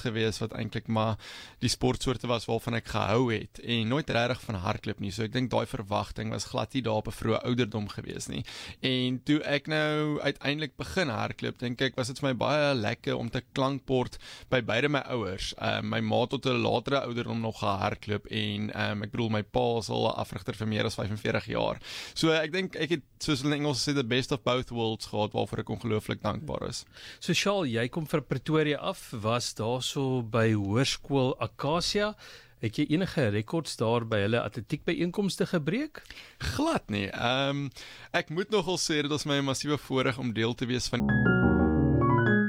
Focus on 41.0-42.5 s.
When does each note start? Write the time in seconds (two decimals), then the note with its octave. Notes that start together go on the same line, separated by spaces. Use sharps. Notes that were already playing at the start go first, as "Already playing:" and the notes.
Already playing: C#2
41.09 B2 G#6
41.25 F#3 F6
41.42 D#2
41.59 D#2
41.76 C#3
41.93 A#2
42.01 C#6
42.09 A#2 B5
42.18 F#6
42.26 G#3 G#6